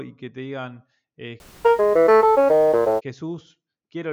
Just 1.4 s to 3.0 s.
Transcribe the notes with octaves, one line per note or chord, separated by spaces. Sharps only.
A#4
G#3
E3
A3
A4
C#4
D#3
A#2
A2